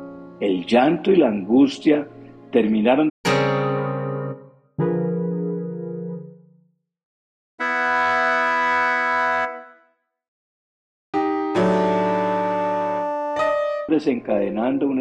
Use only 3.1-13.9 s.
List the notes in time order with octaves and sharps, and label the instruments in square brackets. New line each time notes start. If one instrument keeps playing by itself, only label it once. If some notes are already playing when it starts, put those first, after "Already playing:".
[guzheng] C#3 G3 C4 G#4 A#4
[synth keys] D3 F3 G#4 A#4 B4
[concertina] B3 E4 E5 F#5
[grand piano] D#4 G4
[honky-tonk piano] A2 F#3 A3 [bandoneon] D4
[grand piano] D5 D#5